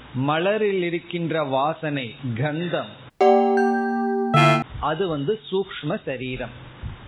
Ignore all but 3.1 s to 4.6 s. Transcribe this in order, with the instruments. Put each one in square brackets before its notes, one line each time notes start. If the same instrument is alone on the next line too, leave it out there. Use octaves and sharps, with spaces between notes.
[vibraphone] A#3 G5 [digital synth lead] G4 [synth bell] D5 F#5
[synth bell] G6
[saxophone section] A2 F4 E5 [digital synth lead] D3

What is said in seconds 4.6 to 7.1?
அது வந்து சூக்ம சரீரம்.